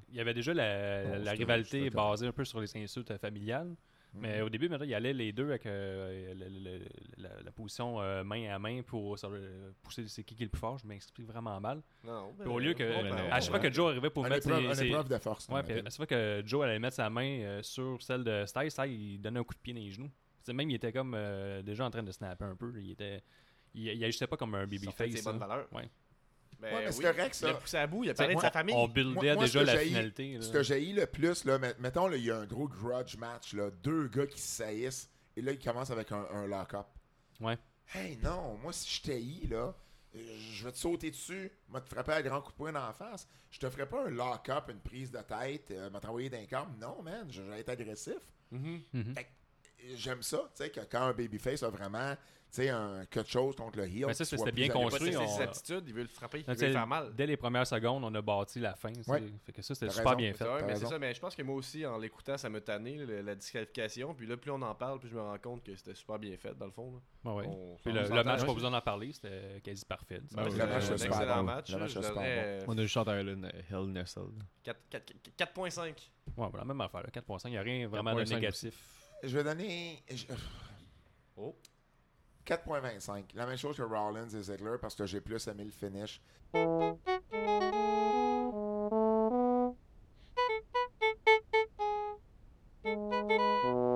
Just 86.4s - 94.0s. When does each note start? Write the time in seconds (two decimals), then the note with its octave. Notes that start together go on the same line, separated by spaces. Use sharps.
86.54 E3 A4
86.81 G#4
87.07 F#4
87.33 G#3 A4
87.47 G#4
87.60 F#4
87.72 A3 G#4
88.13 B3
88.52 G#3
88.91 A3
89.30 B3
90.38 B4
90.49 A4
90.75 B4
91.02 A4
91.27 A4
91.53 A4
91.80 G#4
92.85 G#3 A4
93.12 B4
93.30 A4
93.38 B4
93.64 B2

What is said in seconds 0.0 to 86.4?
il y avait déjà la, Bon, la c'était- rivalité basée un peu sur les insultes familiales. Mhm. Mais au début, maintenant, il allait les deux avec euh, le- le- le- la, la position euh, main à main pour le- pousser c'est qui qui est le plus fort. Je m'explique vraiment mal. Non, Puis au lieu que, à chaque fois que Joe arrivait pour Un mettre épreuve, ses- épreuve de force. Ouais, à chaque fois que Joe allait mettre sa main euh, sur celle de Styles, Styles, il donnait un coup de pied dans les genoux. C'est même, il était comme euh, déjà en train de snapper un peu. Il était. Il, il agissait pas comme un babyface. ses bonnes là. valeurs. Ouais. Ben Ouais, mais c'est oui, correct, ça. Il a poussé à bout, il a parlé de sa famille. On buildait Moi- moi, ce déjà la finalité. là. Ce que j'ai le plus, là, met- mettons, là, il y a un gros grudge match, là, deux gars qui se saillissent, et là, ils commencent avec un, un lock-up. Ouais. Hey, non, moi, si je t'haïs, là, je vais te sauter dessus, je vais te frapper un grand coup de poing dans la face. Je te ferai pas un lock-up, une prise de tête, euh, m'a t'envoyer d'un câble. Non, man, je vais être agressif. Mhm. Fait que, euh, J'aime ça, tu sais, que quand un babyface a vraiment, tu sais, un, quelque chose contre le heel. Mais ça, c'était bien agressif. Il a construit, on- ses attitudes, il veut le frapper, il Là, veut le faire mal. Dès les premières secondes, on a bâti la fin. tu sais. Ouais. Fait que ça, c'était super raison. bien C'est fait. vrai, mais c'est ça, mais je pense que moi aussi, en l'écoutant, ça me tannait, le- la disqualification. Puis là, plus on en parle, plus je me rends compte que c'était super bien fait, dans le fond. Ouais. On- Puis le, le match, pas besoin d'en parler, c'était quasi parfait. sais. Ben oui, Le C'est match, un c'est excellent match. C'est On a juste chanté un Hell in a Cell. là. 4 4 4.5. Ouais, voilà, même affaire. là, 4.5, il n'y a rien vraiment de 4.5 Je vais donner. je- Oh. 4.25. La même chose que Rollins et Ziggler parce que j'ai plus aimé le finish